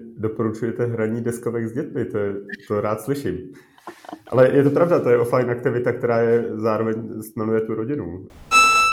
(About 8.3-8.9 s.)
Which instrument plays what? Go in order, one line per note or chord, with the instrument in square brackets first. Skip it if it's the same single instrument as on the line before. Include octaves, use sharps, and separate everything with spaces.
[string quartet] E6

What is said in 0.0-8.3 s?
doporučujete hraní deskovek s dětmi, to, je, to rád slyším. Ale je to pravda, to je offline aktivita, která je zároveň snanuje tu rodinu.